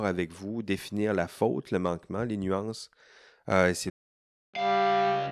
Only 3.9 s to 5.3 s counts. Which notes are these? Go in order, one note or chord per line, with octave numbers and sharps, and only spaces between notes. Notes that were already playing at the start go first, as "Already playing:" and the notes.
C#2 G3 F5